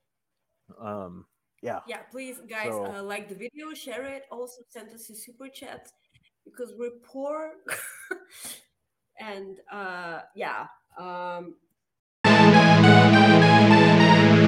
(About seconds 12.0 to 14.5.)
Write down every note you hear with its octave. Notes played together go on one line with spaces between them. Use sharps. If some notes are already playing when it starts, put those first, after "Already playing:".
A2 E3 G#3 A5
G#5
F#5
G5
G#5
A5
A#5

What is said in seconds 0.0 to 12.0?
um, yeah. yeah, please, guys, So- uh, like the video, share it. Also, send us a super chat because we're poor. and uh, yeah, um,